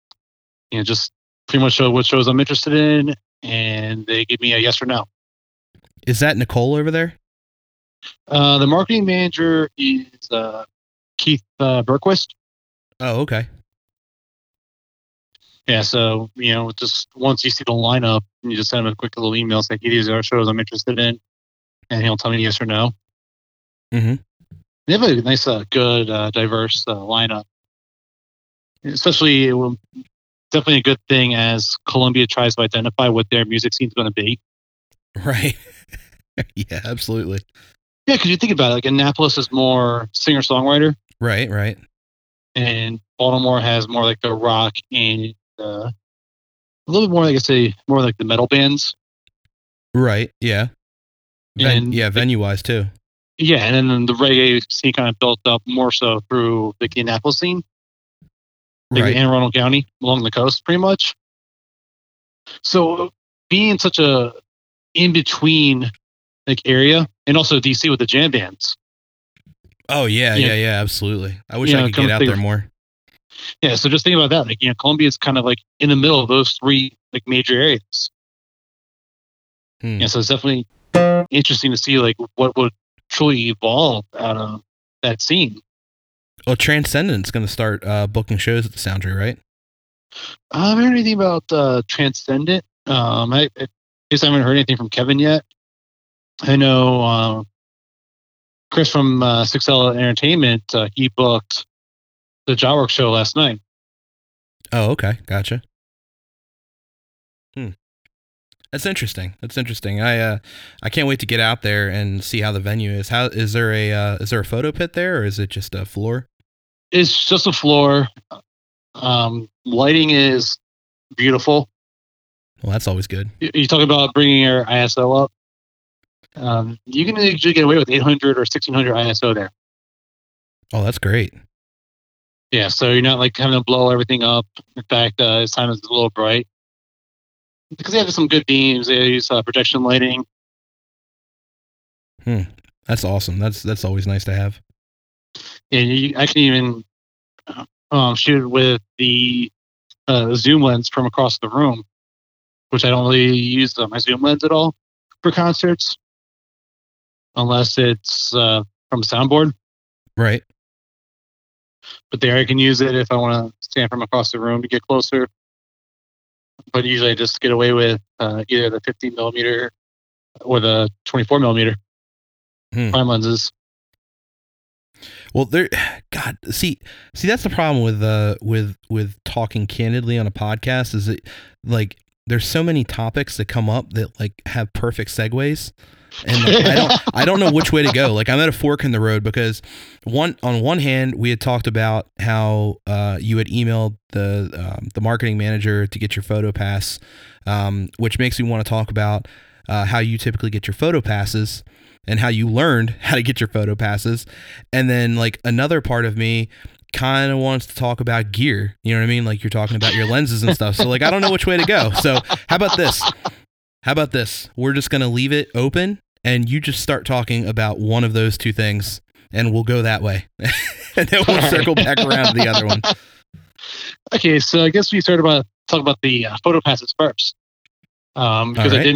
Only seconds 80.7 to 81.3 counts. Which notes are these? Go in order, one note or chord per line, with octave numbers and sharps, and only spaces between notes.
F3